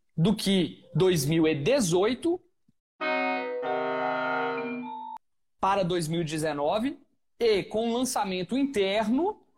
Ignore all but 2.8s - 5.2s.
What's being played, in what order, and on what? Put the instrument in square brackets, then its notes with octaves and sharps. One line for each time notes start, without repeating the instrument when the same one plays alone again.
[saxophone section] F#3 D#4 [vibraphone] C4 C#5 F#5
[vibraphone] B4
[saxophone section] C3 D#3 [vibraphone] G4 F#5 G5
[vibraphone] F#5 G#5
B3
A5 A#5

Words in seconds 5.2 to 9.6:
para 2019 e com lançamento interno